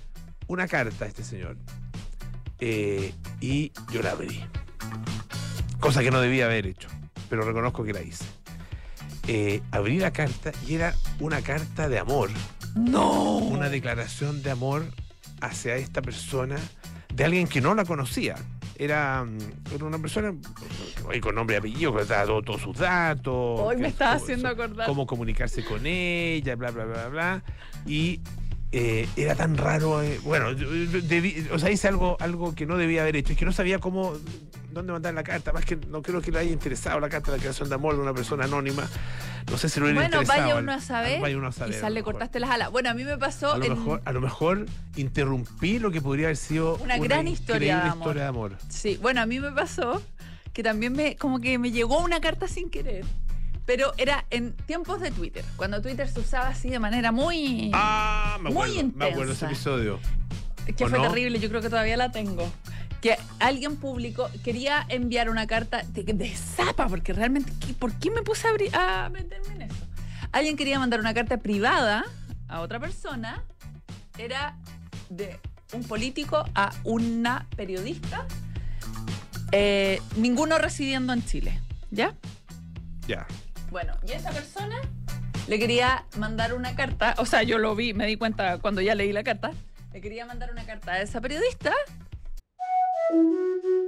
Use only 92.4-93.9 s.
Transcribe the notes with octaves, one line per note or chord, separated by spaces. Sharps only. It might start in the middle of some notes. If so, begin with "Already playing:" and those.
F#5
E5
E4
F#4
F#4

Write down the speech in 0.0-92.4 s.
una carta a este señor. eh, y yo la abrí. Cosa que no debía haber hecho, pero reconozco que la hice. Eh, abrí la carta y era una carta de amor, ¡No! una declaración de amor hacia esta persona de alguien que no la conocía. Era, mm, era una persona eh, con nombre y apellido, que daba todo- todos sus datos. Hoy me estaba haciendo acordar. Cómo comunicarse con ella, bla, bla, bla, bla. Y eh, era tan raro. eh, bueno, debí- o sea, hice algo, algo que no debía haber hecho. Es que no sabía cómo, dónde mandar la carta. Más que no creo que le haya interesado la carta de la creación de amor de una persona anónima. No sé si lo hubiera Bueno, interesado. vaya al- uno a saber. Vaya uno a saber. a Quizás lo le mejor. cortaste las alas. Bueno, a mí me pasó A lo, en- mejor, a lo mejor interrumpí lo que podría haber sido Una gran historia de amor. historia de amor. Sí, bueno, a mí me pasó que también me, como que me llegó una carta sin querer. Pero era en tiempos de Twitter, cuando Twitter se usaba así de manera muy... Ah, me Muy acuerdo, me acuerdo ese intensa. episodio. que ¿o fue no? terrible, yo creo que todavía la tengo. Que alguien publicó, quería enviar una carta de, de zapa, porque realmente, ¿qué- ¿por qué me puse a, meterme en eso? Alguien quería mandar una carta privada a otra persona, era de un político a una periodista, eh, ninguno residiendo en Chile, ¿ya? Ya. Bueno, y esa persona le quería mandar una carta, o sea, yo lo vi, me di cuenta cuando ya leí la carta, le quería mandar una carta a esa periodista